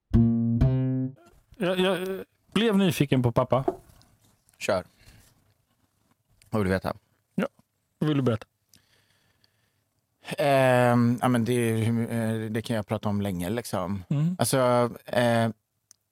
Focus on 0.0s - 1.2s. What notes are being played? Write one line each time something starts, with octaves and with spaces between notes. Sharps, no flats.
A#2
C3